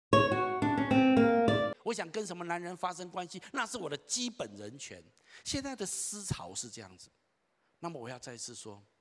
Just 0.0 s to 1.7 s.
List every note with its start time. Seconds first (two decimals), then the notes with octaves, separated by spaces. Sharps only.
0.13 C#5
0.32 F#4
0.62 D4
0.77 C#4
0.91 C4
1.17 A#3
1.48 D5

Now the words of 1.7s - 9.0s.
我想跟什么男人发生关系，那是我的基本人权。现在的思潮是这样子。那么我要再一次说，